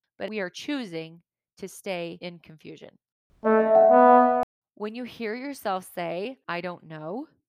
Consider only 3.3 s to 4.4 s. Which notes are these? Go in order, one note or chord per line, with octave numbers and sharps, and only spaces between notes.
A3 D#5
E5
F#5
B3